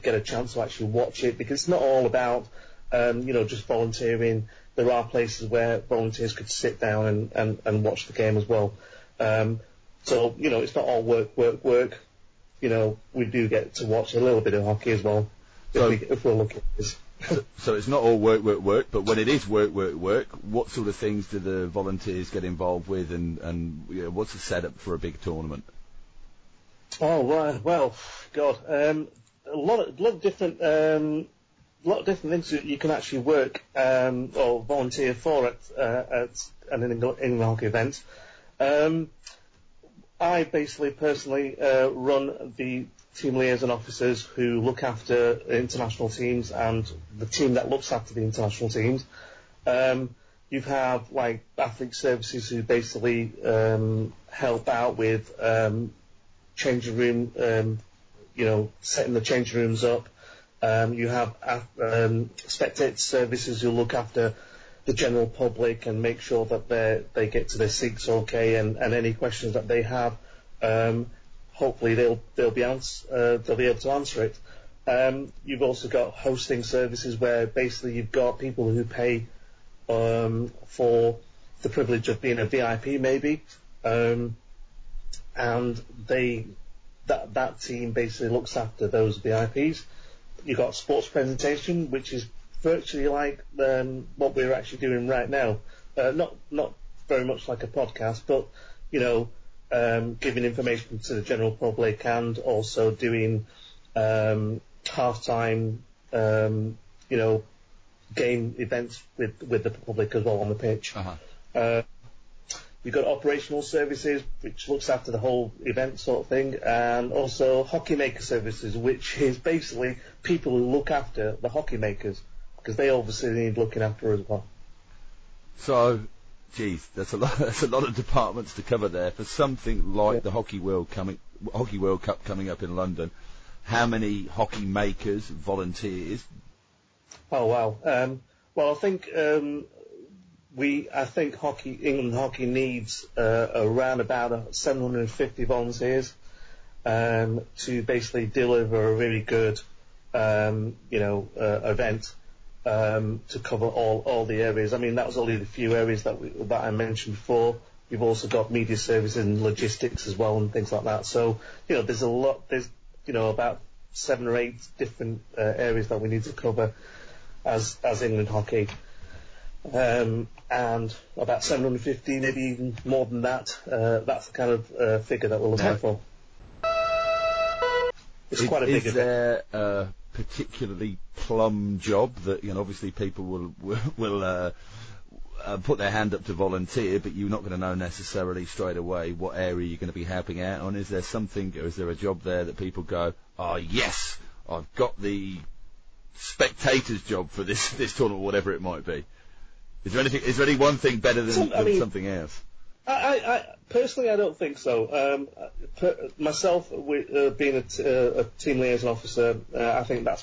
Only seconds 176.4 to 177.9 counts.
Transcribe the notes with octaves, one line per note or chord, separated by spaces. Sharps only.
E5
B4